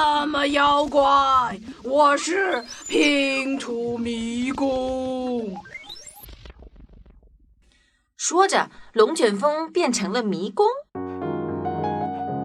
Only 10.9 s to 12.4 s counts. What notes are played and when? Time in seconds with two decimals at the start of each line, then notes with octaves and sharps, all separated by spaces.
10.95 F#2 F#4
11.22 D#3 G#3 F4
11.48 F#2
11.65 F#5
11.74 D#3 G#3
11.84 G#5
12.01 F#2 F#5
12.18 F#5
12.27 C#3 F3 G#3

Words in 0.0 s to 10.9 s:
么妖怪？我是拼图迷宫。说着，龙卷风变成了迷宫。